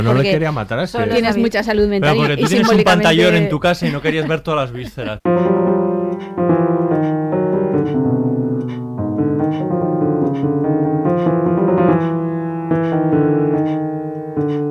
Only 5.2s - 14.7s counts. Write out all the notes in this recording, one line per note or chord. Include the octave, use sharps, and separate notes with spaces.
F3
F#3
G3
F#3
G3
F3
E3
D#3
F#3
G3
D3
D3
C3
B2
G#2
D3
D#3
F#3
F3
D#3
D3
C#3
D3
D#3
D#3
F3
E3
F3
G3
F#3
F3
E3
E3
D#3
D3
D#3
D3